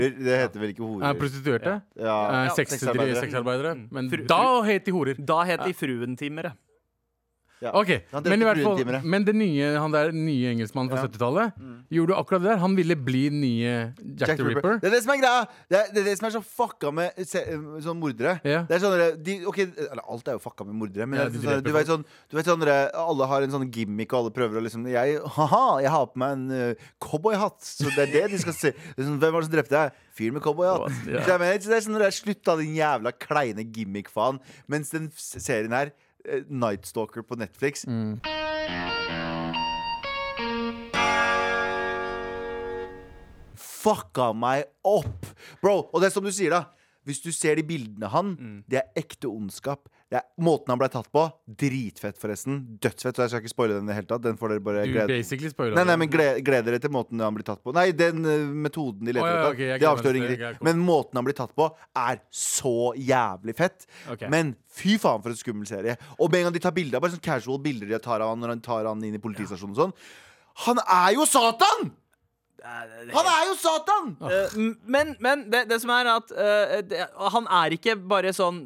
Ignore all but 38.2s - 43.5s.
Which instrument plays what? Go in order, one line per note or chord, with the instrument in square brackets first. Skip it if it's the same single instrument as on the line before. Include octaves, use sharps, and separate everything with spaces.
[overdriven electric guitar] D#4
F2
A#4
E2
A#5
C#5
A#3
[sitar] F#2 A#3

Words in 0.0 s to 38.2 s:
Det heter vel ikke horer? horer? prostituerte. Ja, sex- sexarbeidere. Mm. Men Fru- da het de horer. Da het de fruentimere. Ja. Ok, men i hvert fall. Men det nye, han der nye engelskmannen fra Ja. 70-tallet gjorde akkurat det der. Han ville bli nye Jack, the Ripper. Det er det som er greia. Det er det, er det som er så fucka med se, sånn mordere. Ja. Det er sånne, de, Ok, eller alt er jo fucka med mordere, men Ja, det de sånn, du vet sånn, du vet sånn Alle har en sånn gimmick, og alle prøver å liksom jeg, Haha, jeg har på meg en uh, cowboyhatt, så det er det de skal se. Sånn, Hvem var det som drepte deg? Fyr med cowboyhatt. Oh, Det er sånn Slutt, da, din jævla kleine gimmick-faen. Mens den serien her Nightstalker på Netflix Mm.